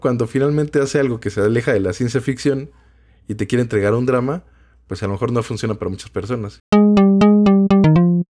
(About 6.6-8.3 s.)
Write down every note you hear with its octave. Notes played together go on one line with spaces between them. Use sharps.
G#3
G3
G#3
G3
G3
D#3
F3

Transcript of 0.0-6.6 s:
Cuando finalmente hace algo que se aleja de la ciencia ficción y te quiere entregar un drama, pues a lo mejor no funciona para muchas personas.